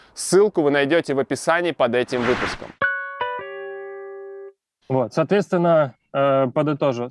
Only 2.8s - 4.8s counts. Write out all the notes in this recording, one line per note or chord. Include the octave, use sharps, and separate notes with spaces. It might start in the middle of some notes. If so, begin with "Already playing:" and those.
C#5 F#6
B4 D5 B5
G4 C#5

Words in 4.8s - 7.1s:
Вот, соответственно, э, подытожу.